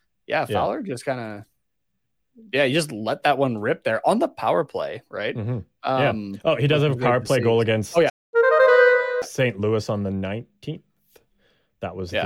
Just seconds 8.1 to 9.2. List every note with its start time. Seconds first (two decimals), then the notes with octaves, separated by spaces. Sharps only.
8.35 A#4
8.43 C5
8.51 D#5
8.59 C5
8.67 B4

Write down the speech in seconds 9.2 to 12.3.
St. Louis on the 19th. That was yeah.